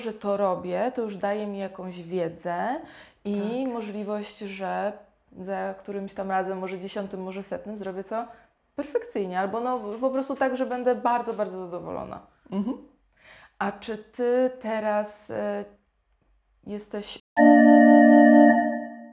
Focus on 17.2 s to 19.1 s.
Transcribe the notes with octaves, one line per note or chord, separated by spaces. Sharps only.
A#3 D4 D5 D#5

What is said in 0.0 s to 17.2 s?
że to robię, to już daje mi jakąś wiedzę i możliwość, że za którymś tam razem, może dziesiątym, może setnym zrobię to perfekcyjnie, albo no po prostu tak, że będę bardzo, bardzo zadowolona. Mhm. A czy ty teraz e, jesteś